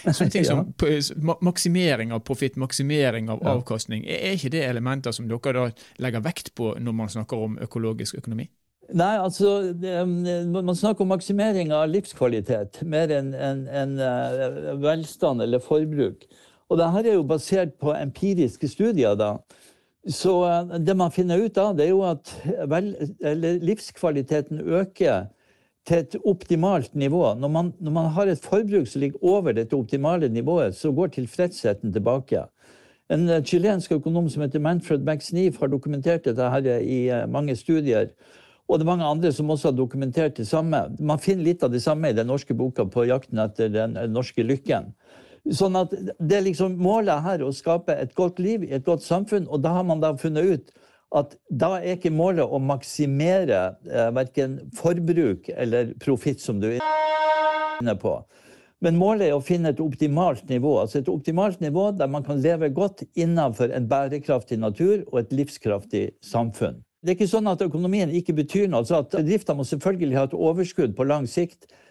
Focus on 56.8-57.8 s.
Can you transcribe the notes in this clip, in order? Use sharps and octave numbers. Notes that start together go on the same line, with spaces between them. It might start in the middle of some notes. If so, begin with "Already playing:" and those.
Already playing: D#4